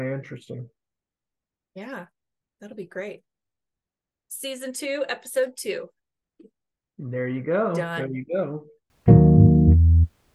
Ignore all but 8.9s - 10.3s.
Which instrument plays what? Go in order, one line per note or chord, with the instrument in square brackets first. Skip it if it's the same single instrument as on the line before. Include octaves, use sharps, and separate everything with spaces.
[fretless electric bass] D#2 D#3 F#3 A#3 [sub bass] A#2
[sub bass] G#2
E2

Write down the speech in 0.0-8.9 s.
it interesting. Yeah, that'll be great. Season two, episode two. There you go. Done. There you go.